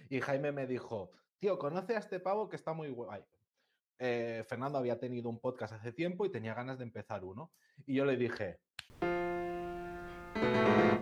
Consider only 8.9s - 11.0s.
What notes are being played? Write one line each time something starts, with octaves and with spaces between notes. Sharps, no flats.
F3 F4
A3
B2 B3
A2 A3
G#2 G#3
F3 F4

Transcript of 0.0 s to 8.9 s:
y Jaime me dijo, tío, conoce a este pavo que está muy guay. Eh, Fernando había tenido un podcast hace tiempo y tenía ganas de empezar uno. Y yo le dije,